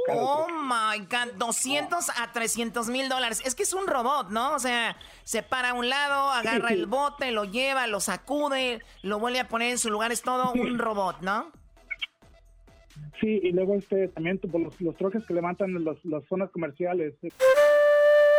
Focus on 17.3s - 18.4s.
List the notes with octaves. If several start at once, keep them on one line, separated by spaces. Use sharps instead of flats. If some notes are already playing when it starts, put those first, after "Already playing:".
C5
D5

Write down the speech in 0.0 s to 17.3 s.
Oh my God, 200 a 300 mil dólares. Es que es un robot, ¿no? O sea, se para a un lado, agarra el bote, lo lleva, lo sacude, lo vuelve a poner en su lugar. Es todo un robot, ¿no? Sí, y luego este también los, los troques que levantan los, las zonas comerciales, eh,